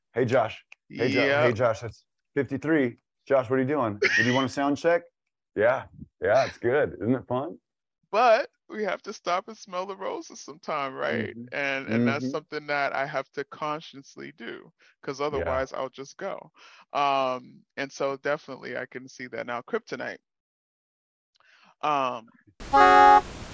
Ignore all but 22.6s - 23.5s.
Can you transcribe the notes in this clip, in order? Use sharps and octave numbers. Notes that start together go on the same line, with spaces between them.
C#4 F#4 G#4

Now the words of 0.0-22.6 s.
Hey, Josh. Hey, Jo- hey, Josh. That's 53. Josh, what are you doing? Do you want a sound check? Yeah. Yeah, it's good. Isn't it fun? But we have to stop and smell the roses sometime, right? Mhm. And and that's Mhm. something that I have to consciously do because otherwise I'll just go. Um, and so definitely I can see that now. Kryptonite. Um,